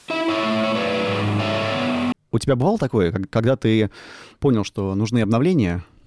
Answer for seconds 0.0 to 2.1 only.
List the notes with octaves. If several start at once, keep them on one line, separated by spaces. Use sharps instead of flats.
E4 E5
C#5 E5
A3
C#5
F#3 B4 D5
G#2
D4 C#5 E5
B3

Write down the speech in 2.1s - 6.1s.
У тебя бывало такое, когда ты понял, что нужны обновления